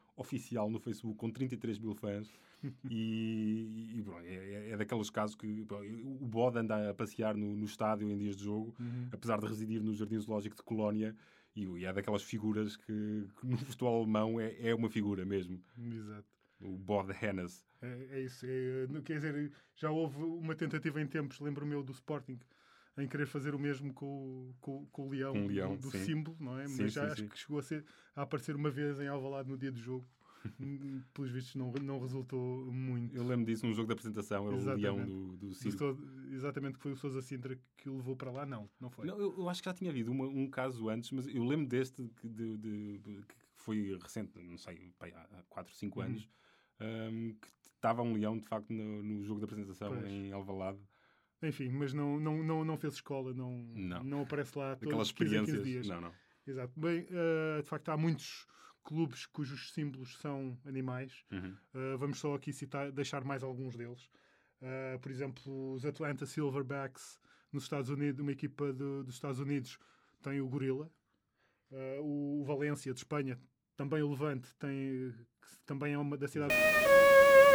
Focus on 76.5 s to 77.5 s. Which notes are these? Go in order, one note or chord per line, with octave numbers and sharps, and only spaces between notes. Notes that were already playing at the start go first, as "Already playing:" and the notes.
Already playing: D#5
C#5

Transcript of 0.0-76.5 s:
oficial no Facebook com 33 mil fãs. e e, pronto, é, é daqueles casos que pronto, o bode anda a passear no, no estádio em dias de jogo, apesar de residir no Jardim Zoológico de Colónia. E, e é daquelas figuras que, que no futebol alemão é, é uma figura mesmo. Exato. O bode Hennes. É, é isso. É, quer dizer, já houve uma tentativa em tempos, lembro-me eu, do Sporting, em querer fazer o mesmo com, o- com, com o leão, Com o leão, do, do símbolo, não é? Sim, Mas já sim, acho sim. que chegou a, ser, a aparecer uma vez em Alvalade no dia do jogo. Pelos vistos não, não resultou muito. Eu lembro disso num jogo da apresentação, era o Exatamente. leão do, do circo. Exatamente que foi o Sousa Sintra que o levou para lá, não, não foi. Não, eu, eu acho que já tinha havido uma- um caso antes, mas eu lembro deste que, de- de- de- que foi recente, não sei, há 4, 5 Uhum. anos, hum, que estava um leão, de facto, no, no jogo da apresentação Pois. em Alvalade. Enfim, mas não, não, não, não fez escola, não, Não. não aparece lá Aquelas todos 15 em 15 experiências. dias. Não, não. Exato. Bem, eh, de facto, há muitos clubes cujos símbolos são animais. Uhum. Eh, vamos só aqui citar, deixar mais alguns deles. Eh, por exemplo, os Atlanta Silverbacks nos Estados Unidos, uma equipa do- dos Estados Unidos tem o gorila. O Valência de Espanha, também o Levante, tem, que também é uma da cidade Exato.